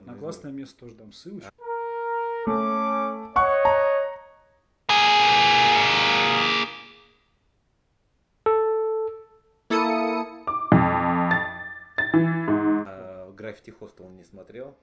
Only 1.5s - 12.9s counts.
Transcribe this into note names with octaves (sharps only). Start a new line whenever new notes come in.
A#4
A3 C#4 D6
C#5 D#5 F#5 C#6 F#6
A#5
A#3 G#4
A4
A#3 E4 A4 D#6 C#7
D6
F2
A6
A6
E3
G#2